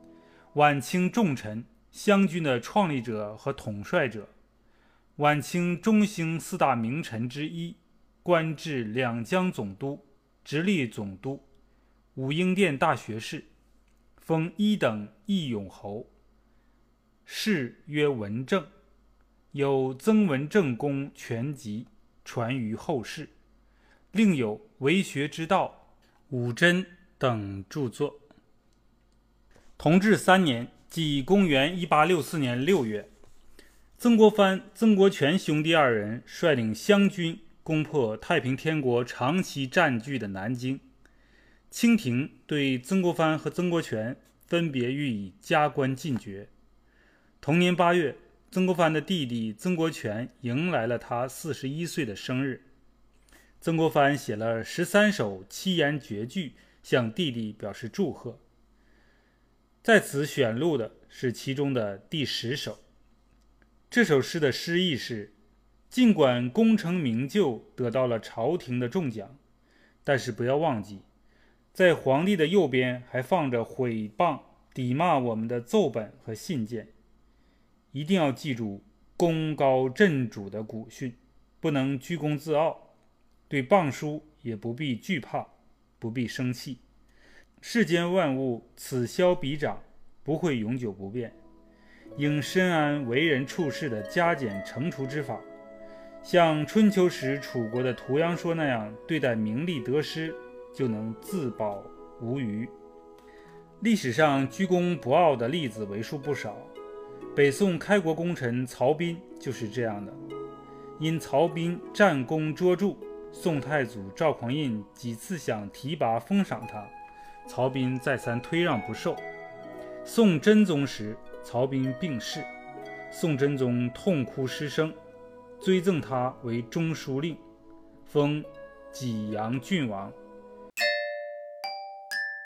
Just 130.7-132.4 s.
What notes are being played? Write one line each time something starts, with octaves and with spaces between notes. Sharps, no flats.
D5 F5 A6 A#6 D#7 E7
G5
G#6 A6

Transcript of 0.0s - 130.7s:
晚清重臣，湘军的创立者和统帅者，晚清中兴四大名臣之一，官至两江总督、直隶总督、武英殿大学士，封一等义勇侯，谥曰文正，有《曾文正公全集》传于后世，另有《为学之道》。武真等著作。同治三年，即公元一八六四年六月，曾国藩、曾国荃兄弟二人率领湘军攻破太平天国长期占据的南京。清廷对曾国藩和曾国荃分别予以加官进爵。同年八月，曾国藩的弟弟曾国荃迎来了他四十一岁的生日。曾国藩写了十三首七言绝句，向弟弟表示祝贺。在此选录的是其中的第十首。这首诗的诗意是：尽管功成名就，得到了朝廷的重奖，但是不要忘记，在皇帝的右边还放着毁谤、抵骂我们的奏本和信件。一定要记住功高震主的古训，不能居功自傲。对谤书也不必惧怕，不必生气。世间万物此消彼长，不会永久不变。应深谙为人处事的加减乘除之法，像春秋时楚国的屠阳说那样对待名利得失，就能自保无虞。历史上居功不傲的例子为数不少，北宋开国功臣曹彬就是这样的。因曹彬战功卓著。宋太祖赵匡胤几次想提拔封赏他，曹彬再三推让不受。宋真宗时，曹彬病逝，宋真宗痛哭失声，追赠他为中书令，封济阳郡王，